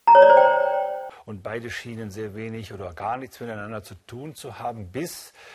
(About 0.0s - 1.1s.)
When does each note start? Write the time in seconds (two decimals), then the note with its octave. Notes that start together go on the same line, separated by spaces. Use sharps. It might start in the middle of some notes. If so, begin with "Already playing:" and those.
0.07 A#5
0.15 C#5
0.22 D5
0.30 C5
0.37 G5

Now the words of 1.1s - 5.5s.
Und beide schienen sehr wenig oder gar nichts miteinander zu tun zu haben, bis